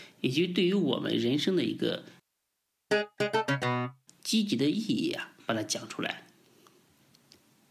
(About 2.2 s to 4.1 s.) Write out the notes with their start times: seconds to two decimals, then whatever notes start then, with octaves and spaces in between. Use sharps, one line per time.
2.91 G#3 G#4
3.20 G#3 G#4
3.33 A3 A4
3.48 C#3 C#4
3.62 B2 B3